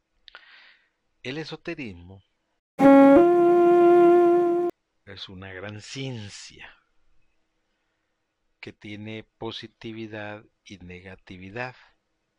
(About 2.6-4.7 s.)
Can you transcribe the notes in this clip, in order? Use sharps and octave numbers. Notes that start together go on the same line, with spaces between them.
C#4
F4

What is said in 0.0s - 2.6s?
El esoterismo